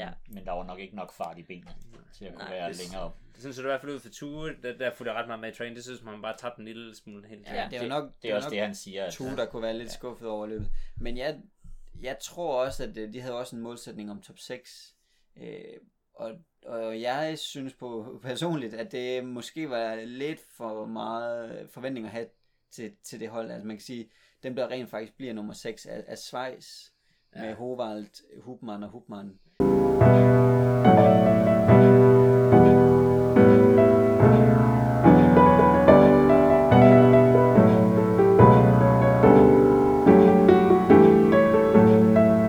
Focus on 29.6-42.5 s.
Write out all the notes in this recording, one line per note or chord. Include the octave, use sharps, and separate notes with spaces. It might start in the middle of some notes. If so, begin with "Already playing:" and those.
Already playing: C#2 C#3 E3 G3 B3
B2 G3 B3 E5
A2 F#3 A3 F#5
D5
E5
E5
E5
B2 G3 B3 E5
E2 B2 G3 B3 F#5
A2 G3 B3
E5
C#2 B2 A3
E2 D3 F#3 B3
B4
C#5
B4
C#5
D2 D3 G3 B3 D5
E5
E5
B2 G3 B3 F#5
E5
E5
E5
E5
B4
A2 F#3 A3
A4
G4
C#2 B2 F#3 A3 B4
C#5
C#5
D2 C#3 G3 B3 A4
G2 F#3 A3 G4
G4
F#4
F#4
G2 E3 A3 G4
C#5
A4
A2 F#3 A3 A4
E5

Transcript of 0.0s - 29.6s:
ja. men der var nok ikke nok fart i benene til at kunne Nej. være Det- længere op. Det synes jeg i hvert fald ud for Tue, der, der fulgte jeg ret meget med i train. Det synes man bare tabte en lille smule hele tiden. Ja, det er jo nok, Det er også nok det, han siger. At, Tue, der kunne være lidt skuffet over løbet. Men jeg, jeg tror også, at øh, de havde også en målsætning om top 6. Øh, og, og jeg synes på personligt, at det måske var lidt for meget forventning at have til, til det hold. Altså man kan sige, dem der rent faktisk bliver nummer 6 er, er Schweiz ja. med Hovald, Hubmann og Hubmann.